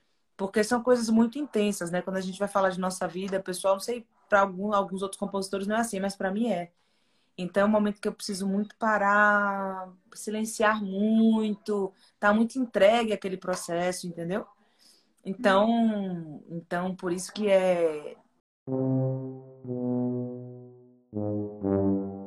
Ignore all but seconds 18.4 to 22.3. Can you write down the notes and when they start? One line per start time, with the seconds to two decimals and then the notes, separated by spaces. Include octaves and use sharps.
18.67 C3
19.65 B2
21.14 G#2
21.63 G2